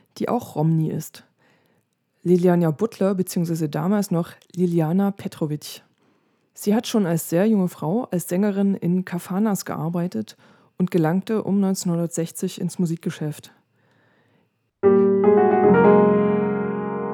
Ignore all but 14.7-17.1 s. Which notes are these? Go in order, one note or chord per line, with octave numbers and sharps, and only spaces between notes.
A#2 G3 G4
G#3 G#4
F#4
F#4
C#3 F#3 G#3 G#4
A#3 A#4
G#3 G#4